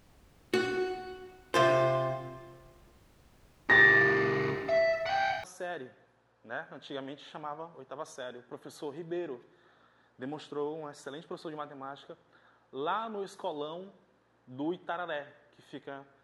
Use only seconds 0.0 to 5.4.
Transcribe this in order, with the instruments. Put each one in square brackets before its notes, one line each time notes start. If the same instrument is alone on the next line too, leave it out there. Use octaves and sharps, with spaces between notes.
[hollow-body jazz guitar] F#4
C3 F4 C5
[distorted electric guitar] C#2 G4 [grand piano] A6 A#6
[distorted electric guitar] E5
F#5 G5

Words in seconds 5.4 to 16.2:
série, né? Antigamente chamava oitava série. O professor Ribeiro demonstrou, um excelente professor de matemática, lá no escolão do Itararé, que fica